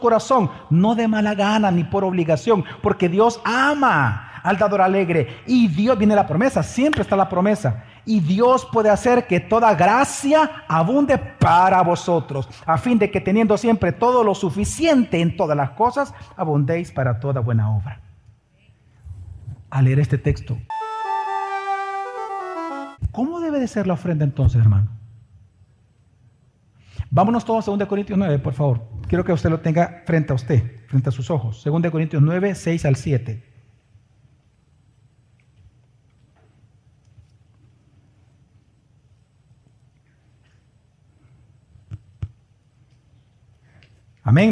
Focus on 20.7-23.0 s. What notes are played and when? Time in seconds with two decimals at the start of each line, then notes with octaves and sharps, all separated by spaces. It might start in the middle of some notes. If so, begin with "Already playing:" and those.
Already playing: A5
20.81 A4
21.04 G4
21.26 G4
21.49 G5
22.05 B4
22.16 A4
22.29 G4
22.39 F#4 E5
22.55 E4
22.70 C#4